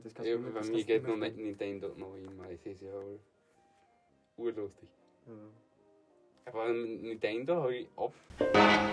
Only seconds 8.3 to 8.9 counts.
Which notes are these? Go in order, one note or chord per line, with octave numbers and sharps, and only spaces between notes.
C5
G2 G#4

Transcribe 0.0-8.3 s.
das kannst Ja, du immer bei mir geht noch nicht spielen. Nintendo noch immer. Es ist ja ur- urlustig. Ja. Aber Nintendo habe ich ab